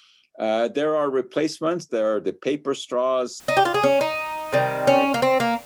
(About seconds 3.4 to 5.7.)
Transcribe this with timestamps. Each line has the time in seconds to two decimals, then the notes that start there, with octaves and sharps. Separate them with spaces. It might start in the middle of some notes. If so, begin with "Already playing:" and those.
3.48 D#4
3.57 G4
3.65 F4
3.74 G#4
3.83 C#4
4.01 D#4
4.53 C3 D#3 G3
4.87 C#4
5.14 A#3
5.22 C4
5.40 A#3